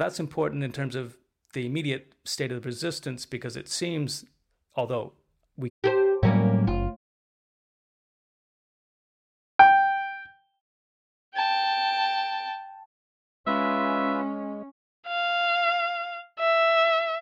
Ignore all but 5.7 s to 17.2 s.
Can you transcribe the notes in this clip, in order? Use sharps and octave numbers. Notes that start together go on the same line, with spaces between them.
G4 G#4 C5
D2 A2 F#3 G3 A#3 C#4
F#1 F4
G5
G5 A5
G#3 C#4 F4 B4 E5
F5
E5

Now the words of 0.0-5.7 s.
that's important in terms of the immediate state of the resistance because it seems, although we